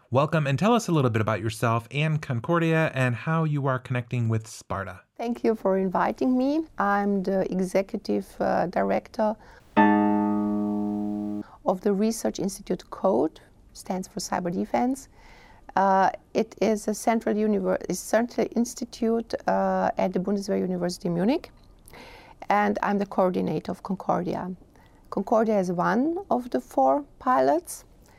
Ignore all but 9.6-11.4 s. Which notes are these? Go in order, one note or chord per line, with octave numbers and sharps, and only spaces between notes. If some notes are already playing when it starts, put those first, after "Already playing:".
G#2 D#4 A5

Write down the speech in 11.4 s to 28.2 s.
of the Research Institute Code, stands for Cyber Defense. Uh, it is a central, central institute uh, at the Bundeswehr University Munich, and I'm the coordinator of Concordia. Concordia is one of the four pilots